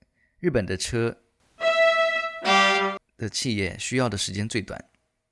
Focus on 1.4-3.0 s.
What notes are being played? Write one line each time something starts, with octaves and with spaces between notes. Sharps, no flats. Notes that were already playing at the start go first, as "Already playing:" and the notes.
E5
G3 G4 F5